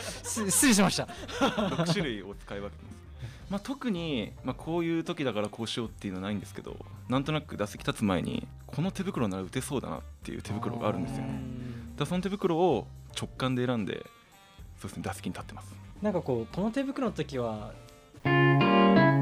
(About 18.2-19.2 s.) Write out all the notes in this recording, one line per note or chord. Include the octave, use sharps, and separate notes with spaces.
C#3 F4
G3 A#3 C#4 F4
C#3 E4